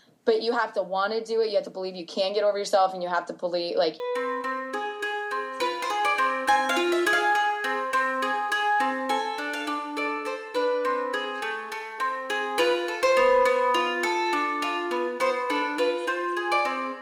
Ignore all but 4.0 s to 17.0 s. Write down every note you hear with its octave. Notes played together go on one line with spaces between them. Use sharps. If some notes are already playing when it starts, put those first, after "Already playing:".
Already playing: B4
C4
C4
G#4
G#4
C4
F4 B4
C5
G#4
D5
C4
C4 G#5
F5
F4
E5
G#4
F5
G#4
C4
C4
G#4
G#4
C4
A4 G#5
D4
F5
D4
A4 D5
A4 C5
D4 B4
C4
G#4
A3
A3
C4
G#4
F4 B4
A4
C5
B3
B3
F4
A4
D4
F4
B3
B3 C5
D4 A4
F4 B4
F4 C5
G#4
D5
C4